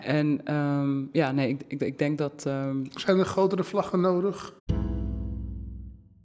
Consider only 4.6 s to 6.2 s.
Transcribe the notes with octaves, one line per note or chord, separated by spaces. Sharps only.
B1 F2 G#2 E3